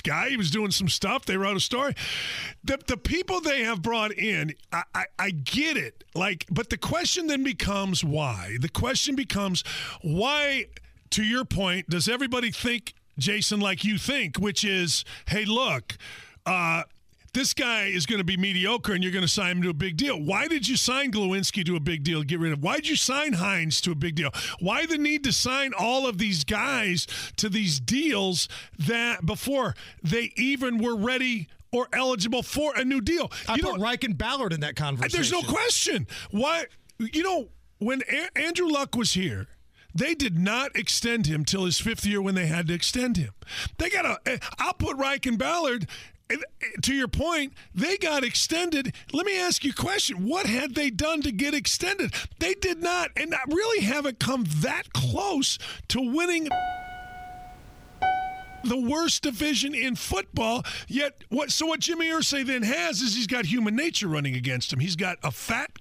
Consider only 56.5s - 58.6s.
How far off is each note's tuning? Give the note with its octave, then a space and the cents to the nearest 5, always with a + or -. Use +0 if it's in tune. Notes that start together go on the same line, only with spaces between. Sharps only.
F#5 -25
F#5 +25